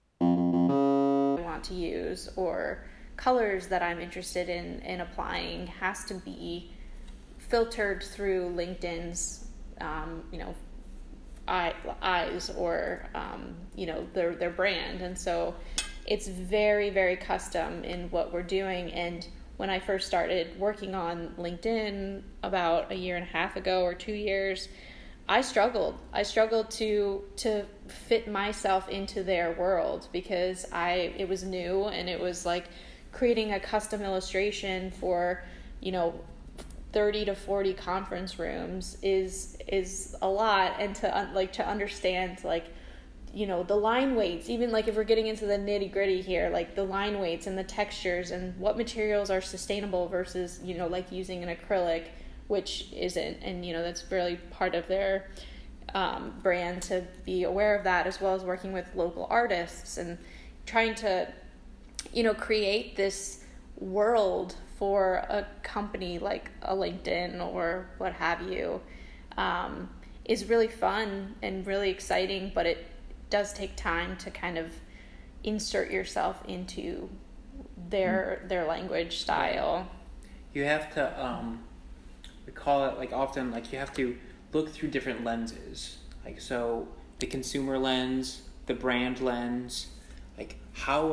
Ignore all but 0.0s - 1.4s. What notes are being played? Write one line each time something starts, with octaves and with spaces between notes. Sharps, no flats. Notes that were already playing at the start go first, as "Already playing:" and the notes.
F2
F2
F2
C#3